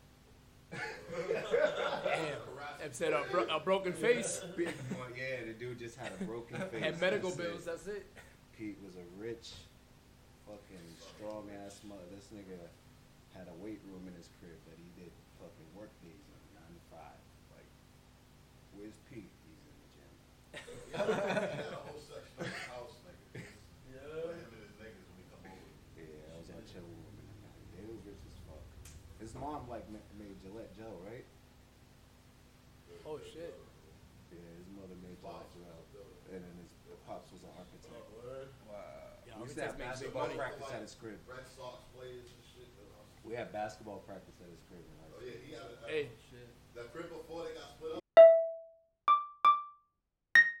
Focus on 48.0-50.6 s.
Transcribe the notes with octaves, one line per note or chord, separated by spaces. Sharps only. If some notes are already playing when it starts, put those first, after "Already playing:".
E5
D6
D6
A#6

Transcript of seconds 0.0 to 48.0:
Damn. Episode a, bro- a broken face Big money. Yeah, the dude just had a broken face. and medical That's it. bills. That's it. Pete was a rich, fucking strong ass mother. This nigga had a weight room in his crib that he did fucking work days in, nine to five. Like, where's Pete? He's in the gym. He had a whole section of his house, nigga. Yeah. Him and his niggas when we come over. Yeah, I was on chilling with him. They was rich as fuck. His mom like made Gillette Joe, right? Oh shit. Yeah, his mother made Gillette Joe, and then his pops was an architect. Oh, word. Yeah, we used to have architects make big basketball money. practice at his crib. Red Sox players and shit. We had basketball practice at his crib. in high Oh yeah, he had a, uh, Hey, the crib before they got split up.